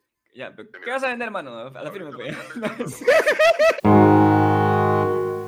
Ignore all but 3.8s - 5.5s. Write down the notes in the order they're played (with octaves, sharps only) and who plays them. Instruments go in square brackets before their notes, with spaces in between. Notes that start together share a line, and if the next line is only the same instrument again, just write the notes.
[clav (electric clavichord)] G#2 [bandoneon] D#3 G#3 [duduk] F#4